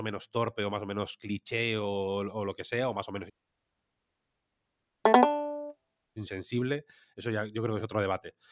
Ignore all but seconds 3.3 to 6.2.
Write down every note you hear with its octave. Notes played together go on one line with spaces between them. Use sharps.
A3
B3
D4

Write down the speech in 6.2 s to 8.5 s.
insensible, eso ya yo creo que es otro debate.